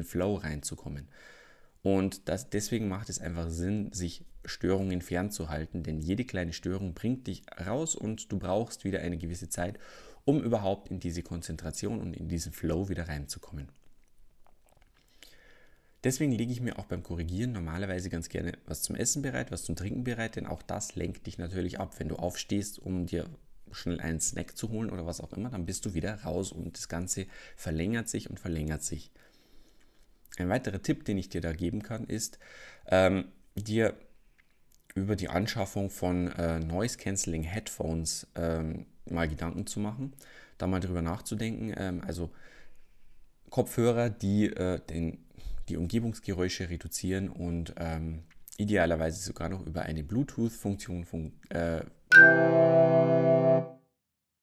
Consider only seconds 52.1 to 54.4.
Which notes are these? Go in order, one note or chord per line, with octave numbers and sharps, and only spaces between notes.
C3 E3 F#6 G6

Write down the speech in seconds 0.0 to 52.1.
Flow reinzukommen. Und das, deswegen macht es einfach Sinn, sich Störungen fernzuhalten, denn jede kleine Störung bringt dich raus und du brauchst wieder eine gewisse Zeit, um überhaupt in diese Konzentration und in diesen Flow wieder reinzukommen. Deswegen lege ich mir auch beim Korrigieren normalerweise ganz gerne was zum Essen bereit, was zum Trinken bereit, denn auch das lenkt dich natürlich ab. Wenn du aufstehst, um dir schnell einen Snack zu holen oder was auch immer, dann bist du wieder raus und das Ganze verlängert sich und verlängert sich. Ein weiterer Tipp, den ich dir da geben kann, ist, ähm, dir über die Anschaffung von äh, Noise Cancelling Headphones ähm, mal Gedanken zu machen, da mal drüber nachzudenken. Ähm, also Kopfhörer, die äh, den, die Umgebungsgeräusche reduzieren und ähm, idealerweise sogar noch über eine Bluetooth-Funktion fun äh,